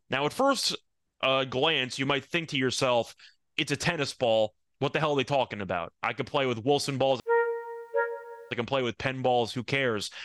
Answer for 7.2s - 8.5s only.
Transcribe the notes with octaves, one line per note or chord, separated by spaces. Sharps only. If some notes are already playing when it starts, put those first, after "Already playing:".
A#4
A#4 C#5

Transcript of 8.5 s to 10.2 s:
I can play with Penn balls. Who cares?